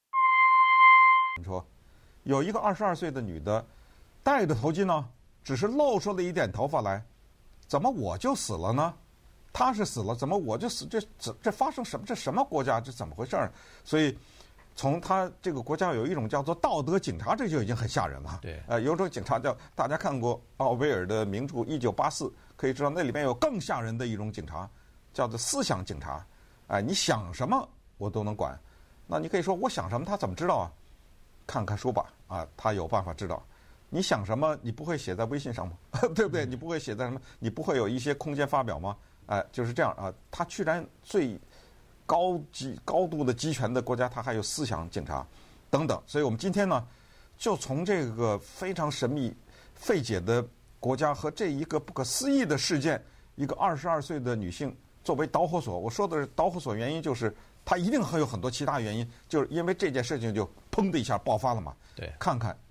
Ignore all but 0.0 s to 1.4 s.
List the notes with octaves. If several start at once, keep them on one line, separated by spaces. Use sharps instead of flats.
C6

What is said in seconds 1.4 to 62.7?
你说有一个二十二岁的女的戴着头巾呢，只是露出了一点头发来，怎么我就死了呢？他是死了，怎么我就死？这这这发生什么？这什么国家？这怎么回事儿？所以，从他这个国家有一种叫做道德警察，这就已经很吓人了。对，呃，有种警察叫大家看过奥威尔的名著《一九八四》，可以知道那里面有更吓人的一种警察，叫做思想警察。哎，你想什么我都能管。那你可以说我想什么，他怎么知道啊？看看书吧，啊，他有办法知道。你想什么，你不会写在微信上吗？对不对？你不会写在什么？你不会有一些空间发表吗？哎，就是这样啊！他居然最高级、高度的集权的国家，他还有思想警察等等。所以我们今天呢，就从这个非常神秘、费解的国家和这一个不可思议的事件，一个二十二岁的女性作为导火索。我说的是导火索原因，就是他一定还有很多其他原因，就是因为这件事情就砰的一下爆发了嘛。对，看看